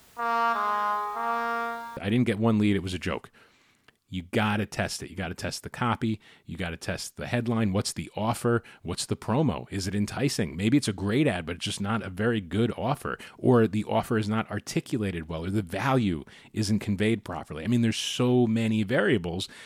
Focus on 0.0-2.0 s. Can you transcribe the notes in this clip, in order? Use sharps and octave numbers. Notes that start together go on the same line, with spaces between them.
A#3
G#3
A#3